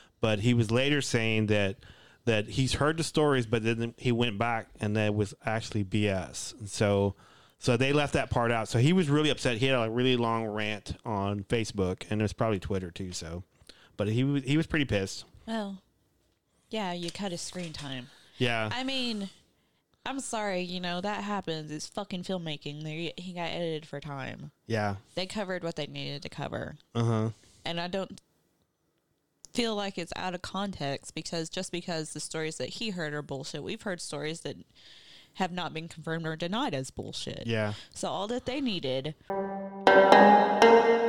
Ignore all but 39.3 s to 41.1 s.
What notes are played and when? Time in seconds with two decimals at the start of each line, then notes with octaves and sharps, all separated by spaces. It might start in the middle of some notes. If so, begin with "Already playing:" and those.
Already playing: G3
39.87 G3
40.12 G#3
40.62 A#3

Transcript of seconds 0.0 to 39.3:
but he was later saying that that he's heard the stories, but then he went back and that was actually BS. And so so they left that part out. So he was really upset. He had a really long rant on Facebook and it was probably Twitter too. So, but he was he was pretty pissed. Well, yeah, you cut his screen time. Yeah, I mean, I'm sorry, you know, that happens. It's fucking filmmaking. They, he got edited for time. yeah, They covered what they needed to cover. uh huh, And I don't feel like it's out of context because just because the stories that he heard are bullshit, we've heard stories that have not been confirmed or denied as bullshit. yeah, So all that they needed